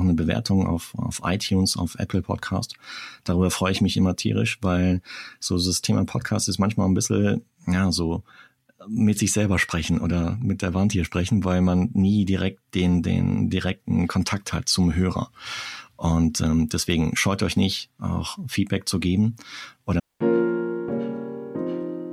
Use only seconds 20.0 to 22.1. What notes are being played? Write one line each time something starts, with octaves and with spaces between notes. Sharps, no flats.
F3 A#3 C#4 F4 A#4
C#3 G3 A#3 C#4
F3 C4 D#4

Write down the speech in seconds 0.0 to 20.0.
eine Bewertung auf, auf iTunes, auf Apple Podcast. Darüber freue ich mich immer tierisch, weil so das Thema Podcast ist manchmal ein bisschen, ja, so mit sich selber sprechen oder mit der Wand hier sprechen, weil man nie direkt den, den direkten Kontakt hat zum Hörer. Und ähm, deswegen scheut euch nicht, auch Feedback zu geben oder